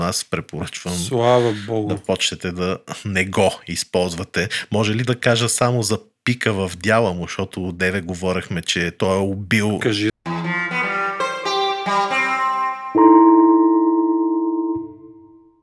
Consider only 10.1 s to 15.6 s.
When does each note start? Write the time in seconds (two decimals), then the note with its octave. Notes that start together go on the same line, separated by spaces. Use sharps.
10.26 E2
10.44 F3
10.71 B3
10.83 G3
11.20 C5
11.45 G4
11.86 G3
12.11 C4
12.95 D#4 E4 A4 A#5 C6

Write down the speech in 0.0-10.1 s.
аз препоръчвам Слава Богу. да почнете да не го използвате. Може ли да кажа само за пика в дяла му, защото деве говорехме, че той е убил Кажи